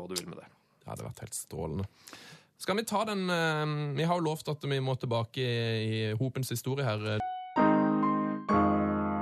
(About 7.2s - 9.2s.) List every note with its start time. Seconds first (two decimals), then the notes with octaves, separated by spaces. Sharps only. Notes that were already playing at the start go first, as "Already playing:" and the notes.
Already playing: F#5
7.56 D#3 G#3 C4 D#4 A#5
8.03 C6
8.49 F2 D#3 G#3 C#6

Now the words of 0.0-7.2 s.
hva du vil med det. Det hadde vært helt strålende. Skal vi ta den eh, Vi har jo lovt at vi må tilbake i, i hopens historie her.